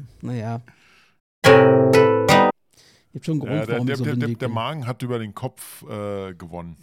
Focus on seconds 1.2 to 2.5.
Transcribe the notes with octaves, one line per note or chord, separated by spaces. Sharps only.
A2 C3 A#4 G#5 B5
A4 B4
G3 B3 D#4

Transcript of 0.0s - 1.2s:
zu. naja.